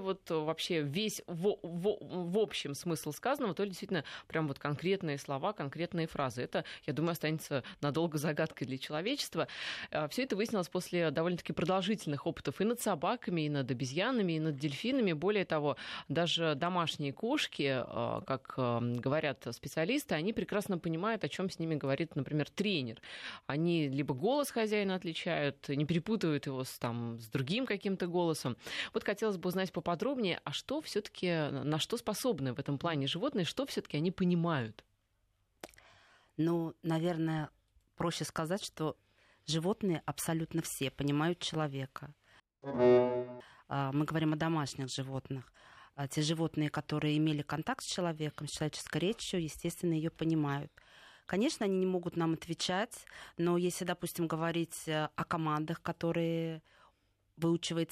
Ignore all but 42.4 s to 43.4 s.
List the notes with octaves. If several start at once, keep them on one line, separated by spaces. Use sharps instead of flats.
C#3
E2
B2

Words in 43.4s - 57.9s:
А, мы говорим о домашних животных. А те животные, которые имели контакт с человеком, с человеческой речью, естественно, ее понимают. Конечно, они не могут нам отвечать, но если, допустим, говорить э, о командах, которые выучивает